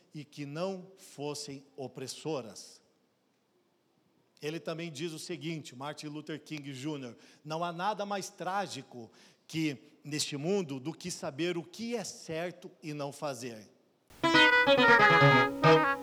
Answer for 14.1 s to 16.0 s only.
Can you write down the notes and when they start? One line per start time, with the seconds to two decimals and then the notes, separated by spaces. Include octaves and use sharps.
14.23 E4
14.34 D#4 B4
14.51 B4
14.67 C#4
14.77 B3
14.83 A#4
14.88 A#3
14.99 G#3 G#4
15.10 E3
15.21 C#3
15.31 B2
15.63 D#3 D#4
15.74 D#4
15.84 C#4